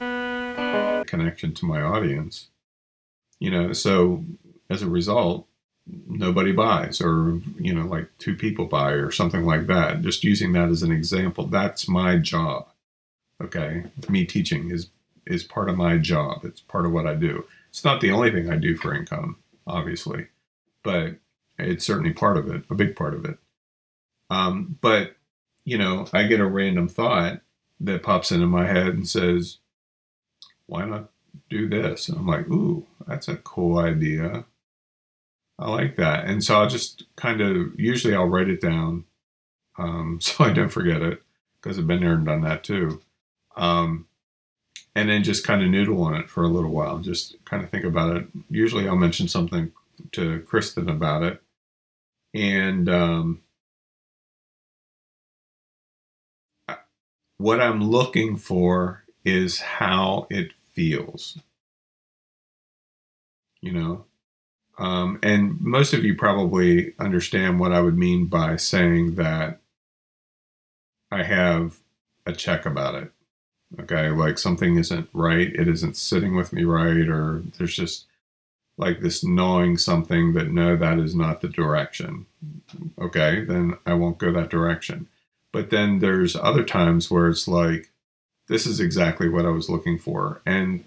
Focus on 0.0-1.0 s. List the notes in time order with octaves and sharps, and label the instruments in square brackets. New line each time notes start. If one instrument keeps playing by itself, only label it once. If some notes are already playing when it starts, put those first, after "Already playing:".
Already playing: [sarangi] B3
[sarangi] B3 [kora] D4
[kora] G#3